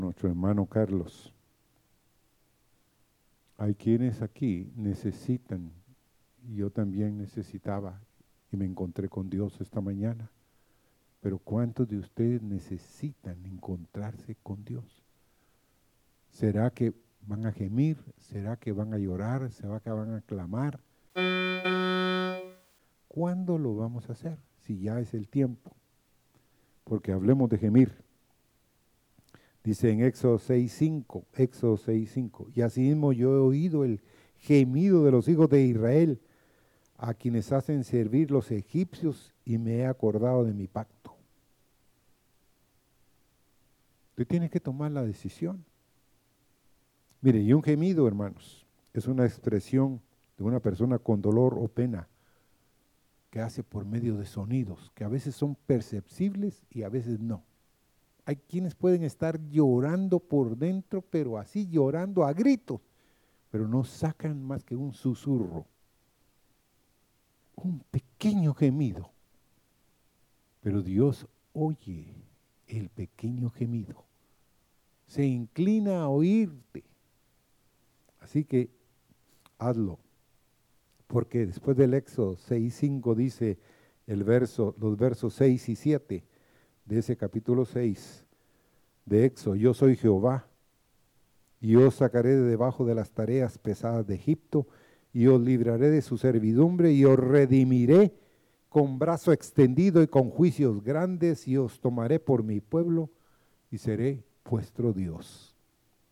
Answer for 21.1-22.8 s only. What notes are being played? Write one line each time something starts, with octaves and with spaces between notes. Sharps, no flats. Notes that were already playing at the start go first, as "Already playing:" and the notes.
F#3
F#3